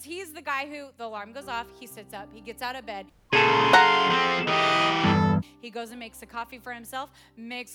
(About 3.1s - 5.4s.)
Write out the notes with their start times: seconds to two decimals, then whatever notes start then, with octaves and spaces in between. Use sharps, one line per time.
3.33 A#2 C#3 G#4 A4 C6
3.73 F#2 F5 F#5 A#5
4.11 F3 C4
4.48 E3 G4 D#5
5.04 E2 G2 A4